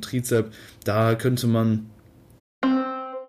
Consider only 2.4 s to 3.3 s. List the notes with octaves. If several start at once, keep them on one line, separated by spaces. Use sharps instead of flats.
C4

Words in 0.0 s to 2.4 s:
Trizep. Da könnte man